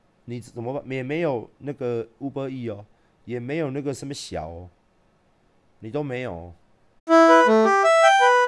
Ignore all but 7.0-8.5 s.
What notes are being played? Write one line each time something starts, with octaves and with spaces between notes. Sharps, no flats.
E4
B4
A3
G4
E5
G5
B4